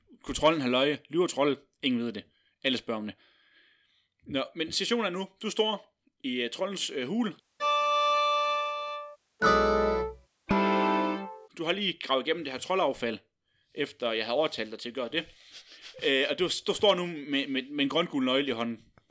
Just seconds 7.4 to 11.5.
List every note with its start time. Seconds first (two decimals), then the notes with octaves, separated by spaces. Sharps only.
7.61 D5 A5
9.42 B1 G#3 E4 A4 D5 D#6 E6 F#6
10.51 G3 D#4 E4 G4 A4 C5 A5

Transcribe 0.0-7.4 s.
Kunne trolden have løje? Lyver trolden? Ingen ved det. Alle det. Nå, men situationen er nu, du står i uh, troldens uh, hule.